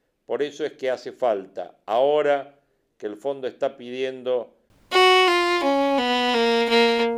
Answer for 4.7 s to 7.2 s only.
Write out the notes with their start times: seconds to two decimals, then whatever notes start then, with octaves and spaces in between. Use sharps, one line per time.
4.92 F#4
5.28 F4
5.63 C#4
5.99 B3
6.34 A#3
6.69 A#3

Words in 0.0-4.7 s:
Por eso es que hace falta, ahora que el fondo está pidiendo